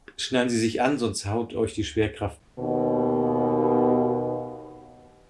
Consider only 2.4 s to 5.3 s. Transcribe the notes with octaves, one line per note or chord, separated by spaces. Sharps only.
D#2 B2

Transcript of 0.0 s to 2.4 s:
schnallen Sie sich an, sonst haut euch die Schwerkraft